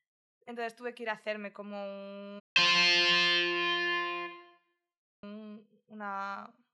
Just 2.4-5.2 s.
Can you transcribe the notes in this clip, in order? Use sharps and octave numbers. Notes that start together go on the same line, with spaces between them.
F4 C5